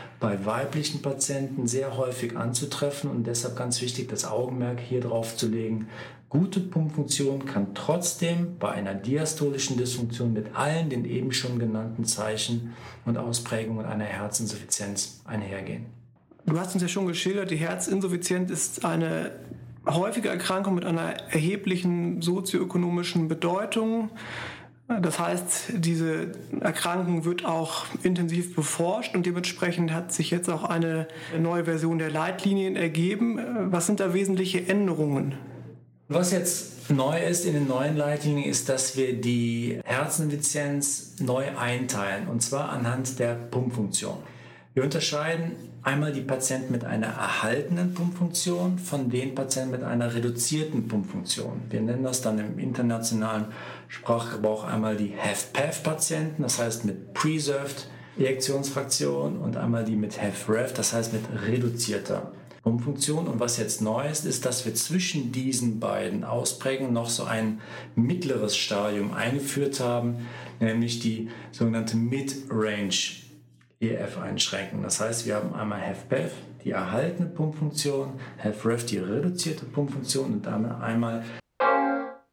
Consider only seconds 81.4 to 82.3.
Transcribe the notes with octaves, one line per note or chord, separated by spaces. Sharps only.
A#3 C#4 G4 C5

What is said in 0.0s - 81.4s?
bei weiblichen Patienten sehr häufig anzutreffen und deshalb ganz wichtig, das Augenmerk hier drauf zu legen. Gute Pumpfunktion kann trotzdem bei einer diastolischen Dysfunktion mit allen den eben schon genannten Zeichen und Ausprägungen einer Herzinsuffizienz einhergehen. Du hast uns ja schon geschildert, die Herzinsuffizienz ist eine häufige Erkrankung mit einer erheblichen sozioökonomischen Bedeutung. Das heißt, diese Erkrankung wird auch intensiv beforscht und dementsprechend hat sich jetzt auch eine neue Version der Leitlinien ergeben. Was sind da wesentliche Änderungen? Was jetzt neu ist in den neuen Leitlinien, ist, dass wir die Herzeneffizienz neu einteilen und zwar anhand der Pumpfunktion. Wir unterscheiden einmal die Patienten mit einer erhaltenen Pumpfunktion von den Patienten mit einer reduzierten Pumpfunktion. Wir nennen das dann im internationalen Sprachgebrauch einmal die HFpEF-Patienten, das heißt mit Preserved Ejektionsfraktion und einmal die mit HFrEF, das heißt mit reduzierter Pumpfunktion. Und was jetzt neu ist, ist, dass wir zwischen diesen beiden Ausprägungen noch so ein mittleres Stadium eingeführt haben, nämlich die sogenannte Mid-Range EF einschränken. Das heißt, wir haben einmal HFPEF, die erhaltene Pumpfunktion, HFREF, die reduzierte Pumpfunktion und dann einmal